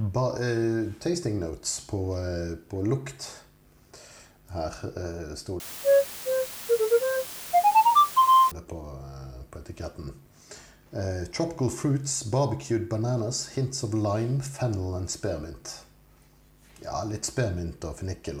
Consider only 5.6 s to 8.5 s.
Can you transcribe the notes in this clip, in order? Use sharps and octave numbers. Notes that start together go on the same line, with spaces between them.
C#5
C5
A#4
A4
A#4
C5
F5
G#5
A5
A#5
D6
C6
C6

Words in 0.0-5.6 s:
ba, eh, tasting notes på, eh, på lukt. Her uh, sto